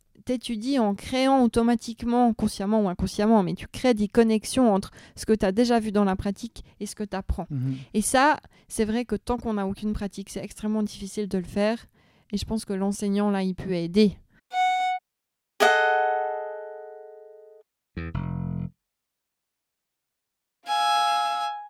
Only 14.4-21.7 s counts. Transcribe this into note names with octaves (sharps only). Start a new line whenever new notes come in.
F#5
G#4 A4 D#5 F#5
E2
F1
F5 G#5 E6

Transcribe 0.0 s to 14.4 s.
t'étudies en créant automatiquement, consciemment ou inconsciemment, mais tu crées des connexions entre ce que tu as déjà vu dans la pratique et ce que tu apprends. Mhm. Et ça, c'est vrai que tant qu'on n'a aucune pratique, c'est extrêmement difficile de le faire. Et je pense que l'enseignant, là, il peut aider